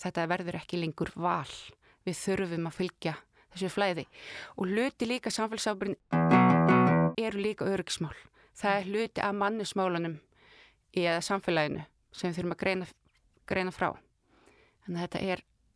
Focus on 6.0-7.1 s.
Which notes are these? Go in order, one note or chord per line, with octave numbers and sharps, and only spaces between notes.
E2
B2 F#3
E2
B2 F#3
E2